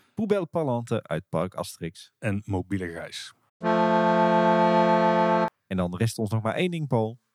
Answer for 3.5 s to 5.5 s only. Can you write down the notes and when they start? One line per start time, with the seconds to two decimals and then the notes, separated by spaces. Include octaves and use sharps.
3.63 F3 A3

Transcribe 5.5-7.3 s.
En dan rest ons nog maar één ding, Paul.